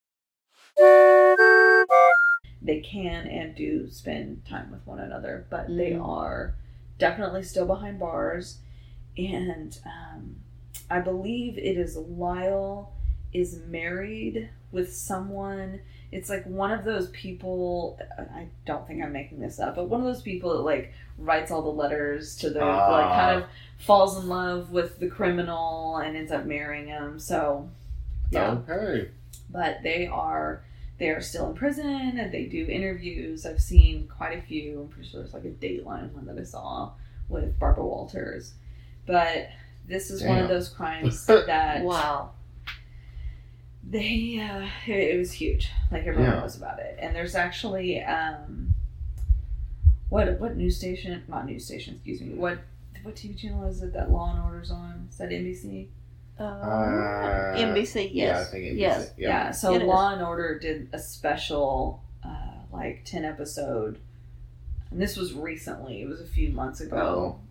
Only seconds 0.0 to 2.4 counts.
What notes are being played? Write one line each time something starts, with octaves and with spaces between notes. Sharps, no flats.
F#4 D5
F#4 A4 G6
C5 F5 F#5 D6
F6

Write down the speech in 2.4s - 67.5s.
they can and do spend time with one another but they Mhm. are definitely still behind bars and um, i believe it is lyle is married with someone. It's like one of those people i don't think i'm making this up but one of those people that like writes all the letters to the like Ah. kind of falls in love with the criminal and ends up marrying him so yeah. Okay. but they are they are still in prison and they do interviews. I've seen quite a few. I'm pretty sure there's like a dateline one that i saw with barbara walters. But this is one of those crimes that wow. they uh, it, it was huge like everyone Yeah. knows about it and there's actually um what what news station not news station excuse me what what tv channel is it that law and order's on is that nbc Uh, Uh, NBC, yes. Yeah, I think it yes. is. yeah, Yeah. so It is. law and order did a special uh like 10 episode and this was recently it was a few months ago Oh.